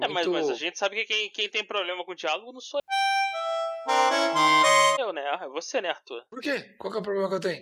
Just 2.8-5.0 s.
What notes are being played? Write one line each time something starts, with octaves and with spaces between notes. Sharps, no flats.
G5
E5
C4 D4 A#4
C#4 E4
D#3 C6
C#5 D#5 C6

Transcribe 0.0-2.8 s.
É, mas, mas a gente sabe que quem, quem tem problema com diálogo não sou